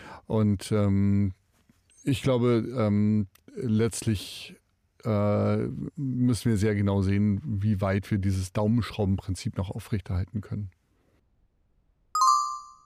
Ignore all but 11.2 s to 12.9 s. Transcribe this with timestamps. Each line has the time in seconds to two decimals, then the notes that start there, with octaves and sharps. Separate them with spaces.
12.15 D#6
12.21 C6
12.27 D6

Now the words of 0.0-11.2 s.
Und ähm, ich glaube, ähm, letztlich äh, müssen wir sehr genau sehen, wie weit wir dieses Daumenschraubenprinzip noch aufrechterhalten können.